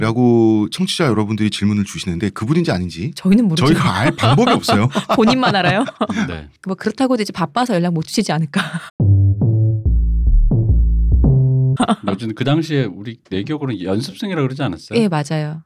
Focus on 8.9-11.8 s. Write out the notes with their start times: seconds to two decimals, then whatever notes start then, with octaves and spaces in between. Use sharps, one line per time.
9.00 G2
9.41 A2
9.86 A1
10.27 D1
10.51 A2
10.69 A1
11.12 A#1
11.24 C3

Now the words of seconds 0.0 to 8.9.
라고 청취자 여러분들이 질문을 주시는데 그분인지 아닌지 저희는 모르죠. 저희가 알 방법이 없어요. 본인만 알아요. 네. 뭐 그렇다고 이제 바빠서 연락 못 주시지 않을까?